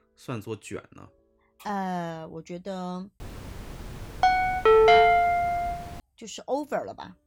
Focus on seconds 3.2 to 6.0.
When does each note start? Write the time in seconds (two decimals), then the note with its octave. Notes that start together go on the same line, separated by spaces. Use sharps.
4.23 F#5
4.65 A4
4.88 F5